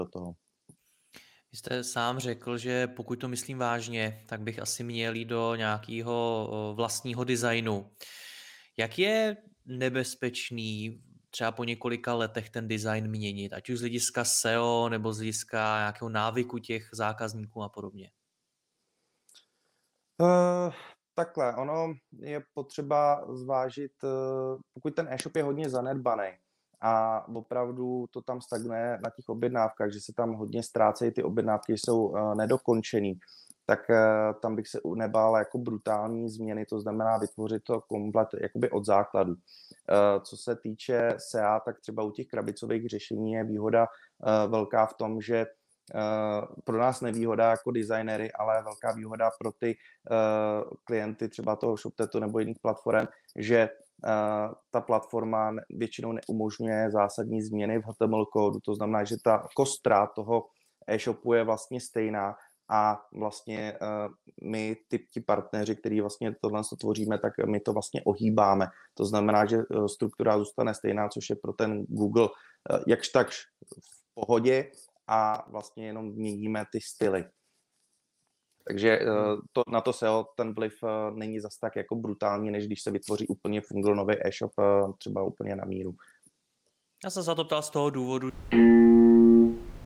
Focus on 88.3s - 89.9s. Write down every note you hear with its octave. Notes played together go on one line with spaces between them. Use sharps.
A#2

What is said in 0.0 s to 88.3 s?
do toho. Vy jste sám řekl, že pokud to myslím vážně, tak bych asi měl jít do nějakého vlastního designu. Jak je nebezpečný třeba po několika letech ten design měnit, ať už z hlediska SEO nebo z hlediska nějakého návyku těch zákazníků a podobně? Uh, takhle, ono je potřeba zvážit, uh, pokud ten e-shop je hodně zanedbaný, a opravdu to tam stagnuje na těch objednávkách, že se tam hodně ztrácejí, ty objednávky jsou uh, nedokončený, tak uh, tam bych se nebál jako brutální změny, to znamená vytvořit to komplet jakoby od základu. Uh, co se týče SEA, tak třeba u těch krabicových řešení je výhoda velká v tom, že pro nás nevýhoda jako designery, ale velká výhoda pro ty uh, klienty třeba toho ShopTetu nebo jiných platform, že ta platforma většinou neumožňuje zásadní změny v HTML kódu, to znamená, že ta kostra toho e-shopu je vlastně stejná a vlastně my, ty, ti partneři, který vlastně tohle tvoříme, tak my to vlastně ohýbáme. To znamená, že struktura zůstane stejná, což je pro ten Google jakž takž v pohodě a vlastně jenom měníme ty styly. Takže eh, to, na to SEO ten vliv eh, není zas tak jako brutální, než když se vytvoří úplně nový e-shop eh, třeba úplně na míru. Já jsem se to ptal z toho důvodu,